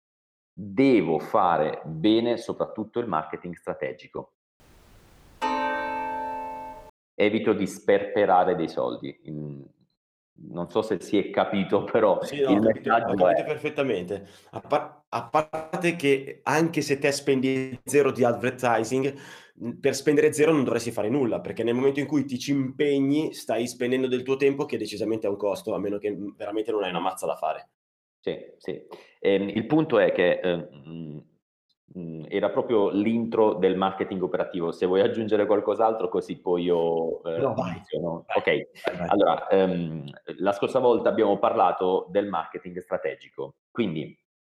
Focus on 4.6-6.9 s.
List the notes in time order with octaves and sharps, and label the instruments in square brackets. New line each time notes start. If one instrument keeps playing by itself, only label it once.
[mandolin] C4 D#4 A4 D5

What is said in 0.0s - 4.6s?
devo fare bene soprattutto il marketing strategico.